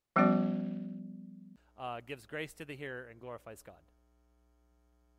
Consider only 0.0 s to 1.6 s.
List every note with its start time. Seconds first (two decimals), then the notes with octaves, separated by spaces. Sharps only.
0.16 F3 G3 B3 C#4 F#4 D5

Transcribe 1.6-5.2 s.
uh, gives grace to the hearer and glorifies God.